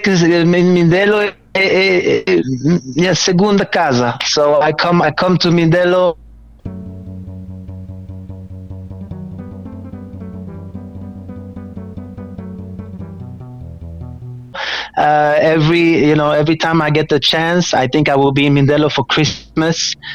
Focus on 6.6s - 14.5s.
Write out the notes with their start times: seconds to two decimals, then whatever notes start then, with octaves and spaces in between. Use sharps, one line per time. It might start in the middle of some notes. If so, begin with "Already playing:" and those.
6.65 F#2 F#3 A3
6.86 F#2
7.06 F#2
7.27 F#2
7.48 F#2
7.68 F#2
7.88 F#2
8.09 F#2
8.29 F#2
8.50 F#2
8.70 F#2
8.90 F#2
9.01 G3
9.11 F#2 D#3 F#3
9.31 F#2
9.38 G3 B3
9.51 F#2
9.65 A3 C4
9.72 F#2
9.84 C4
9.92 F#2 G3 B3
10.13 F#2
10.20 F#3 A3
10.33 F#2
10.47 E3 G3
10.54 F#2
10.74 F#2 G3 B3
10.95 F#2
11.01 G3 B3
11.15 F#2
11.29 G3 B3
11.36 F#2
11.56 F#2 G3 B3
11.76 F#2 F#3 A3
11.97 F#2 G3 B3
12.17 F#2 G3 B3
12.38 F#2 F#3 A3
12.58 F#2
12.79 F#2 A3
12.86 G3
12.93 F#3
12.99 F#2 E3 G3
13.20 B2
13.40 B2
13.61 E2
13.81 E2
14.01 B2
14.22 B2